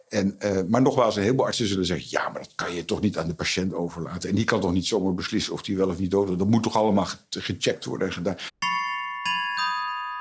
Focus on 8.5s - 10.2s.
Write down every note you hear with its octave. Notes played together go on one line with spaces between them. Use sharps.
B5 C#6 A6 C7 C#7 F7
B5 G#6 A6 D#7 F7 F#7
B5 D#6 G6